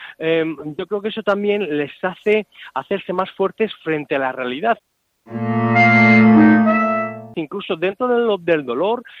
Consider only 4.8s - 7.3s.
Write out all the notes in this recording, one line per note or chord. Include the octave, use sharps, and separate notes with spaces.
A#2 A3 A#3
F5
D#4
E5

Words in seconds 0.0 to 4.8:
em, yo creo que eso también les hace hacerse más fuertes frente a la realidad.